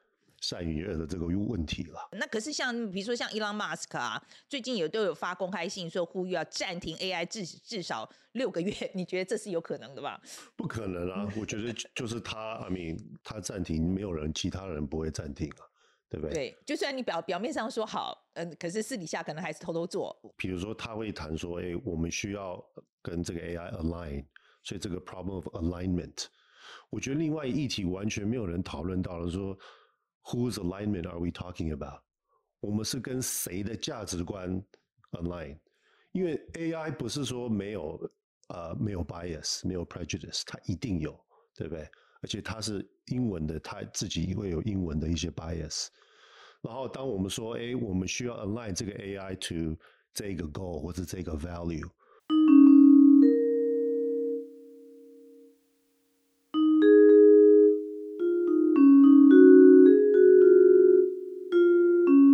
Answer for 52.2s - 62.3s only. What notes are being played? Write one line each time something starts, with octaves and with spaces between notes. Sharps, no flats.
D#4
C#4
C#4
A#4
D#4
G#4
G#4
F4
D#4
C#4
D#4
F#4
G#4
F#4
F4
F4
C#4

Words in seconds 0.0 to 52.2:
善与恶的这个问题了。那可是像比如说像伊朗马斯克啊，最近也都有发公开信说呼吁要暂停 AI 至至少六个月，你觉得这是有可能的吧？不可能啊！我觉得就是他，I mean，他暂停，没有人，其他人不会暂停啊，对不对？对，就算你表表面上说好，嗯，可是私底下可能还是偷偷做。比如说他会谈说，哎，我们需要 跟这个 AI align，所以这个 problem of alignment，我觉得另外一议题完全没有人讨论到了说。Whose alignment are we talking about？我们是跟谁的价值观 align？因为 AI 不是说没有 呃没有 bias，没有 prejudice，它一定有，对不对？而且它是英文的，它自己会有英文的一些 bias。然后当我们说，哎，我们需要 align 这个 AI to 这个 goal 或者这个 value，